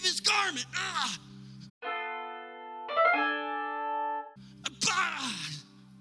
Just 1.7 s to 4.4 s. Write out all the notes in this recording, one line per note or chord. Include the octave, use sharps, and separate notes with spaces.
B3 F4 A4
D5
E5
F5
D4 A4 G#5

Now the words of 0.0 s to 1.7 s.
his garment. Ah,